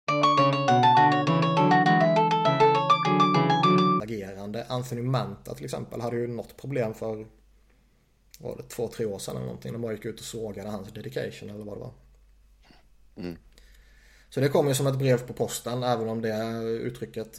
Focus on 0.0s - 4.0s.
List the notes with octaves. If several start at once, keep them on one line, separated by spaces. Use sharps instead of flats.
D3 D5
C#6
C#3 C#5
C#5
B2 F#5
A5
D3 F#4
C#5
C#3 E3 C#5
C#5
D3 F#3 A4
F#4
E3 G#3 F#4
E5
A4
A4
C#3 E3 E5
A4
C#5
D6
D3 F#3 G#4
D6
C#3 E3 G#4
G#5
D3 F#3 D6
D6